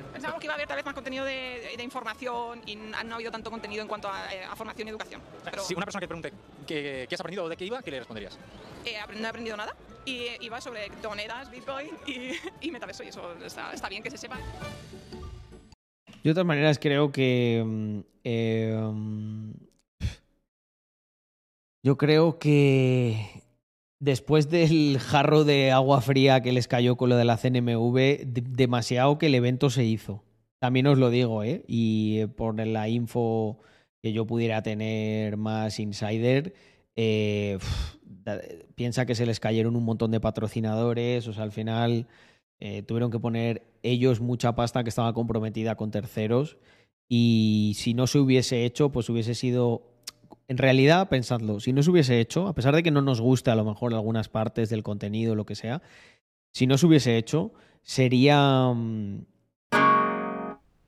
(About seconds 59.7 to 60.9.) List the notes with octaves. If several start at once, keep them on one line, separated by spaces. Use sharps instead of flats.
C#3 E3 F#3 G#3 A#3